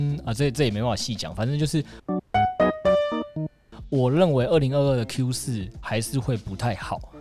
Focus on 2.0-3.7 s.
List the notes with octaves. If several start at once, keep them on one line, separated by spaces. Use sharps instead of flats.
F#3 D4
G#2 F#5
F#3 B3 D#4 G#4 D#5
F#3 D5
A#3 D#4
D#3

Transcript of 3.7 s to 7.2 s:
我认为二零二二的 Q 四还是会不太好，